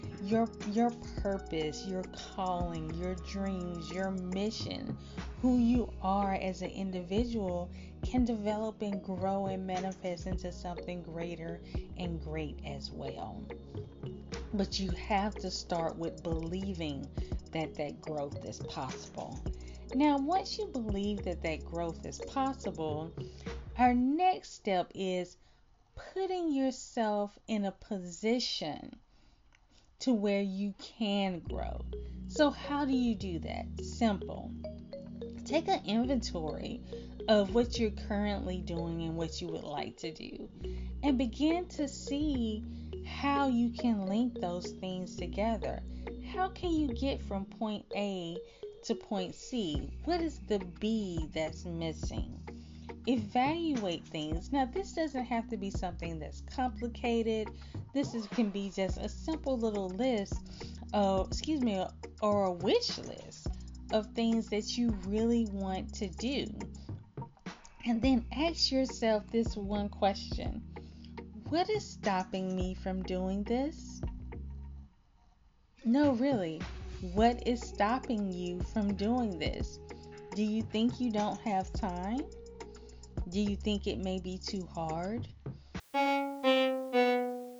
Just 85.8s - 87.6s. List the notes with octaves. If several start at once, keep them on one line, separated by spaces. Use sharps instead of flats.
C#4
C4
B3